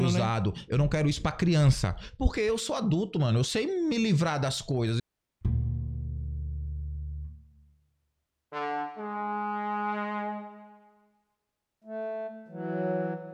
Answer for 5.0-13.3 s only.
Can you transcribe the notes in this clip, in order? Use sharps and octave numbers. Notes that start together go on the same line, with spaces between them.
D2 A#2
D3
G#3
A3
E3 F#3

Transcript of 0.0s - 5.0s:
né? cruzado. Eu não quero isso pra criança. Porque eu sou adulto, mano. Eu sei me livrar das coisas,